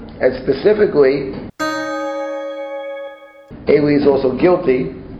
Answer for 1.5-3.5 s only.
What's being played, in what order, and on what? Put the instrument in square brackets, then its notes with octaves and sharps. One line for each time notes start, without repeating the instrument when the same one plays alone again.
[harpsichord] D#4 [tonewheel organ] C#5 G#5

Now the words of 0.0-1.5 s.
And specifically,